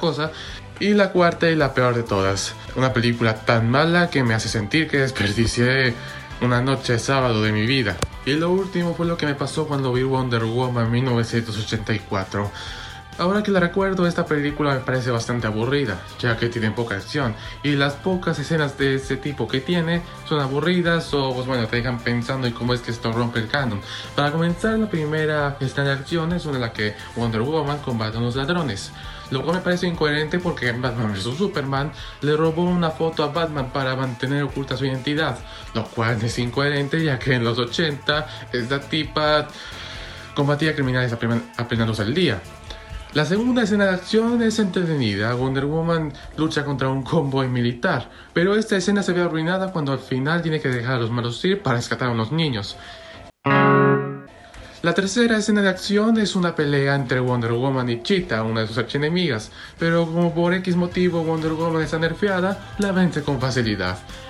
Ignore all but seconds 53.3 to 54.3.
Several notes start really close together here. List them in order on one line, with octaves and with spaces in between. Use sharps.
C#3 G#3 F#3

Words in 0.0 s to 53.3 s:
cosa. Y la cuarta y la peor de todas, una película tan mala que me hace sentir que desperdicié una noche sábado de mi vida. Y lo último fue lo que me pasó cuando vi Wonder Woman 1984. Ahora que la recuerdo, esta película me parece bastante aburrida, ya que tiene poca acción, y las pocas escenas de ese tipo que tiene son aburridas o, pues bueno, te dejan pensando en cómo es que esto rompe el canon. Para comenzar, la primera escena de acción es una en la que Wonder Woman combate a unos ladrones. Lo cual me parece incoherente porque Batman vs Superman le robó una foto a Batman para mantener oculta su identidad, lo cual es incoherente ya que en los 80 esta tipa combatía criminales apenas al día. La segunda escena de acción es entretenida. Wonder Woman lucha contra un convoy militar, pero esta escena se ve arruinada cuando al final tiene que dejar a los malos ir para rescatar a unos niños.